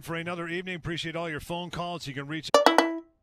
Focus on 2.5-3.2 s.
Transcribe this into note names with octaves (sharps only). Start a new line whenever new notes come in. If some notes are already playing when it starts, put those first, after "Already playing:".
D5
E4
E4